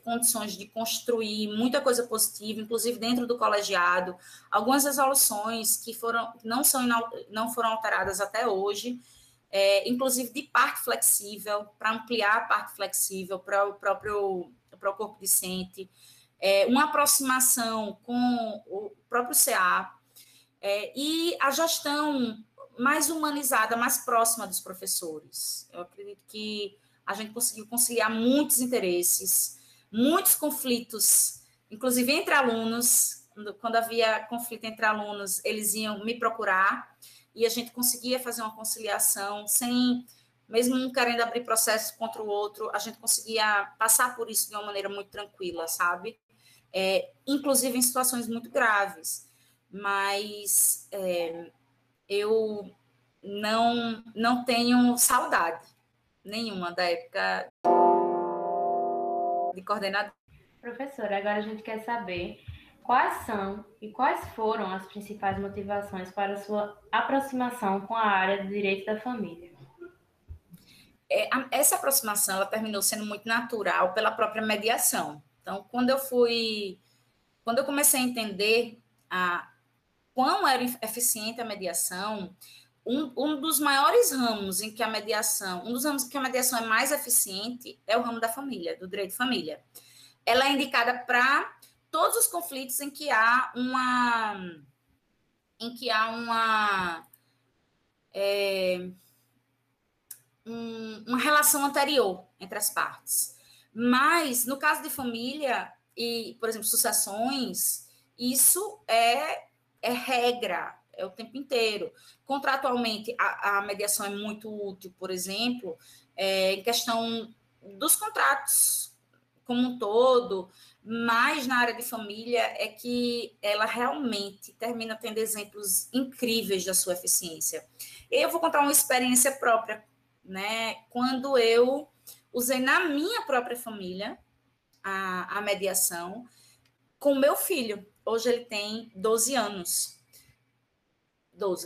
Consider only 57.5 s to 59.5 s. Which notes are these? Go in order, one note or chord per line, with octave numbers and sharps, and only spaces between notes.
F3 G3 G#3 B3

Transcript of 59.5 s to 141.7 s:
de coordenador. Professora, agora a gente quer saber quais são e quais foram as principais motivações para sua aproximação com a área do direito da família. É, essa aproximação ela terminou sendo muito natural pela própria mediação. Então, quando eu fui, quando eu comecei a entender a quão era eficiente a mediação, um, um dos maiores ramos em que a mediação, um dos ramos em que a mediação é mais eficiente é o ramo da família, do direito de família. Ela é indicada para todos os conflitos em que há uma em que há uma é, um, uma relação anterior entre as partes. Mas no caso de família e, por exemplo, sucessões, isso é, é regra, é o tempo inteiro. Contratualmente, a, a mediação é muito útil, por exemplo, é, em questão dos contratos como um todo, mas na área de família é que ela realmente termina tendo exemplos incríveis da sua eficiência. Eu vou contar uma experiência própria, né? Quando eu usei na minha própria família a, a mediação com meu filho. Hoje ele tem 12 anos. 12,